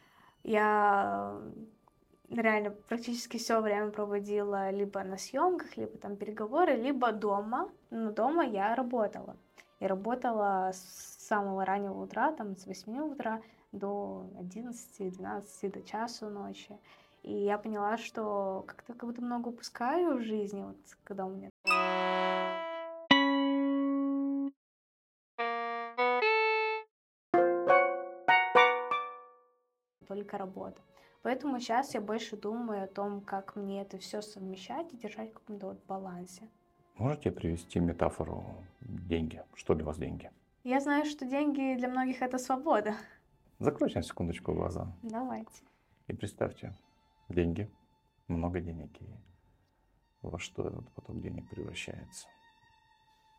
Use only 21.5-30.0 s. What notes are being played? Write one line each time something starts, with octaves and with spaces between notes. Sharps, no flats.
F#3 E4 D#6 E7
C#4 B5
A#3
B3
A4
F4 C5
C5 C#5 F#5
F#5 A#5
B4 F#5 A#5 D6
D6